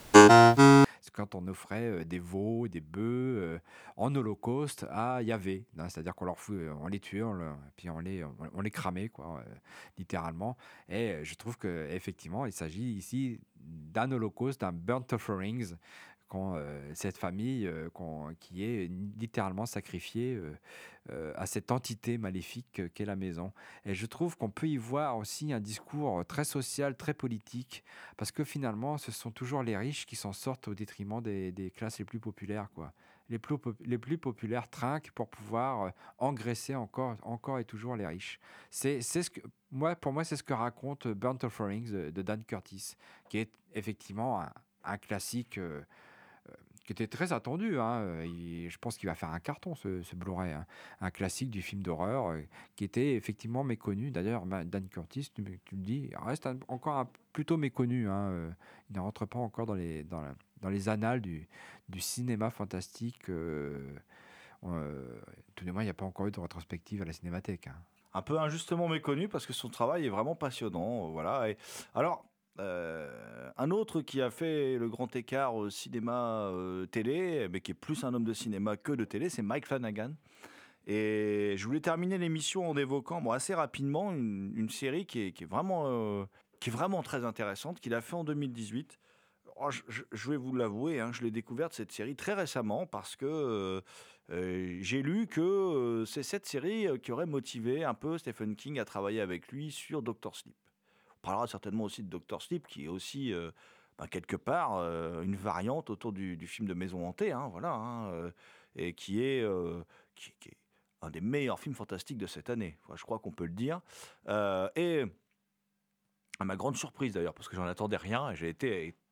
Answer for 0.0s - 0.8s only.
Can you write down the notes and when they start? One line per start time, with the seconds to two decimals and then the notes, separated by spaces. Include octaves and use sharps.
0.15 G#2
0.29 A#2
0.58 C#3